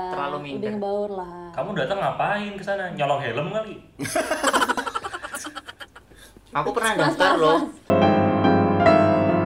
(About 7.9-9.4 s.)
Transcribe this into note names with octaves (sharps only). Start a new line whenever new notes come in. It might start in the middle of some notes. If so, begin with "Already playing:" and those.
Already playing: G#1 G2 F3 G#3 C4 C5 C#5 E5
G#1 G5
G2 F3 G#3 C4 G5
F5
G#1 E5
F3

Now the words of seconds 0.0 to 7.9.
Terlalu Lebih minder. ngebaur lah. Kamu datang ngapain ke sana? Nyolong helm kali? Aku pernah daftar loh.